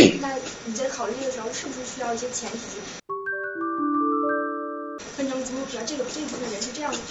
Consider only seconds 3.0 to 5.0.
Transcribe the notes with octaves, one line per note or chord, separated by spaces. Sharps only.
G4 C#6
G6
D5
F#6
E4
D6
D4 D6
D6
A4
E6
D5
G6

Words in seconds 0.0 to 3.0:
那你在考虑这个时候，是不是需要一些前提，